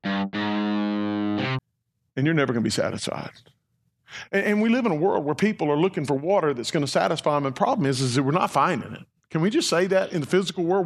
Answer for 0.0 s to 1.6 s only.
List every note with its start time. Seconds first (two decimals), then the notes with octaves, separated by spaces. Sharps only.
0.05 G2
0.34 G#2
1.38 C3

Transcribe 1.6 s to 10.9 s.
and you're never going to be satisfied. And, and we live in a world where people are looking for water that's going to satisfy them. And the problem is, is that we're not finding it. Can we just say that in the physical world?